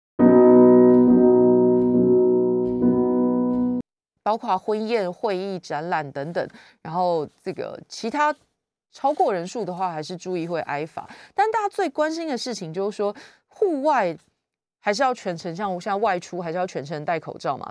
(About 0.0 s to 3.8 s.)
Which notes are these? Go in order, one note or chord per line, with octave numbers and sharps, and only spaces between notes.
B2 F#3 B3 D#4
B2 F#3 B3 D#4
B2 F#3 B3 D#4
B2 F#3 B3 D#4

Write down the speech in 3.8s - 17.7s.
包括婚宴、会议、展览等等。然后这个其他超过人数的话，还是注意会挨罚。但大家最关心的事情就是说，户外还是要全程像现在外出还是要全程戴口罩嘛？